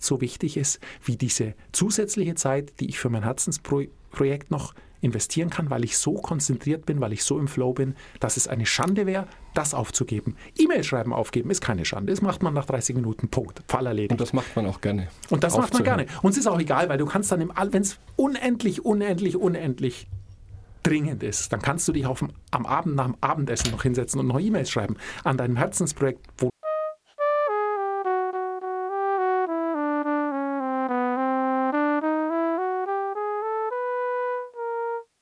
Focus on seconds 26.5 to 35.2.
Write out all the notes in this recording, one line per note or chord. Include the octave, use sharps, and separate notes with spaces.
D#5
D5
G#4
G4
F#4
F#4
F#4
G4
F#4
E4
D4
D4
C#4
C4
B3
C4
D4
D#4
E4
F#4
G4
G#4
A4
B4
A#4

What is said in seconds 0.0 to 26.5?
so wichtig ist wie diese zusätzliche Zeit, die ich für mein Herzensprojekt noch investieren kann, weil ich so konzentriert bin, weil ich so im Flow bin, dass es eine Schande wäre, das aufzugeben. E-Mail schreiben aufgeben ist keine Schande. Das macht man nach 30 Minuten. Punkt. Fall erledigt. Und das macht man auch gerne. Und das macht man gerne. Und es ist auch egal, weil du kannst dann im All, wenn es unendlich, unendlich, unendlich dringend ist, dann kannst du dich auf am Abend nach dem Abendessen noch hinsetzen und noch E-Mails schreiben an deinem Herzensprojekt, wo